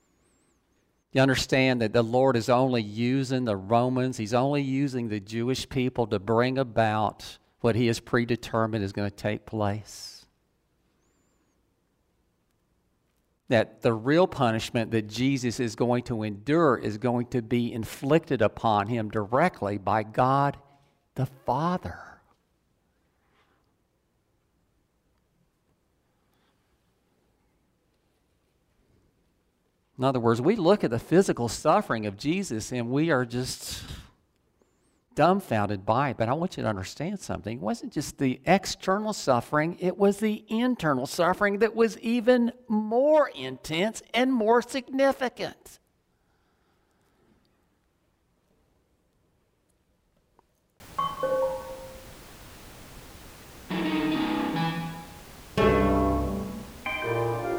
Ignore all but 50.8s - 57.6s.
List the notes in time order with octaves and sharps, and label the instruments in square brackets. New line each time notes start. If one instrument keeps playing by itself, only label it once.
[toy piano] C#6
C5
A#5
[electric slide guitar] F#3 D#4 E4
D3 D#4
B3 C#4 D#4
E3 G#5
[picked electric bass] C2 G3 [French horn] G2 [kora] B2 C#4 [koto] A3
[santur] D#4 [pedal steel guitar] G5 C6
[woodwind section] A#2 [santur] G3 A3 E4 [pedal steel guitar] D5 G5
[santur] D4 F4 C#5
[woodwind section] D#2 F5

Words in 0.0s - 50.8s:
You understand that the Lord is only using the Romans, He's only using the Jewish people to bring about what He has predetermined is going to take place. That the real punishment that Jesus is going to endure is going to be inflicted upon him directly by God the Father. In other words, we look at the physical suffering of Jesus and we are just dumbfounded by it. But I want you to understand something. It wasn't just the external suffering, it was the internal suffering that was even more intense and more significant.